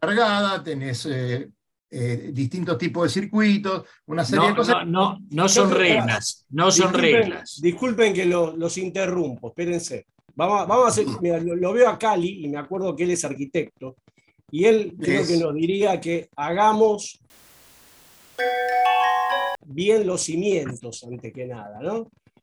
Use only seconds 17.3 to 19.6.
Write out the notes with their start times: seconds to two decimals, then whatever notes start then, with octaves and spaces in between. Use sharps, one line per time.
18.39 B4 F#5 G6 A6 B6 C#7
18.69 F#5 A6
18.85 G#5 A5 C#6 F#7
19.00 C6 G#6 A#6
19.30 C#5 G5 B5 G#6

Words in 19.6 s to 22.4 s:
bien los cimientos, antes que nada, ¿no?